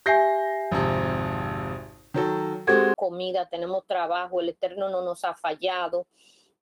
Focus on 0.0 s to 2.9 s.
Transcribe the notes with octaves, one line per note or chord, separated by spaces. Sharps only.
G4 E5 G#5 G6 A#6 C7
G#1 F2 C3
D#3 F#3 A4
G#3 C4 F#4 G4 A4 G#6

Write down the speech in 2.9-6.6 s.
comida, tenemos trabajo, el Eterno no nos ha fallado.